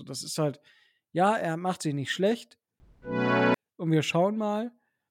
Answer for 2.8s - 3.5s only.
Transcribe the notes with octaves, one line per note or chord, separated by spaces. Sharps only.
B2 F#3 A3 C#4 B4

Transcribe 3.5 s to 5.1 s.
und wir schauen mal.